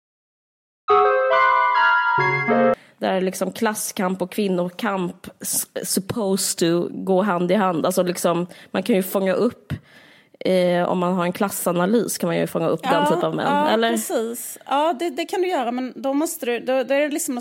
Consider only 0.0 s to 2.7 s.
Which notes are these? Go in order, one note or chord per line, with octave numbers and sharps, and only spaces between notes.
G#4 F#5 C#6 D#6 E6
C5
E5 B5 C6 D6 F#6 C7
A#5 B5 F6 G#6
C#3 F#4 G#6 C7
A#3 G#4 A4 C5 D#5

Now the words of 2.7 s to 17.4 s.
där liksom klasskamp och kvinnokamp supposed to gå hand i hand. Alltså liksom, man kan ju fånga upp Eh, om man har en klassanalys kan man ju fånga upp ja, den typen av män. Ja, eller? precis. Ja, det, det, kan du göra, men då måste du, då, då är det liksom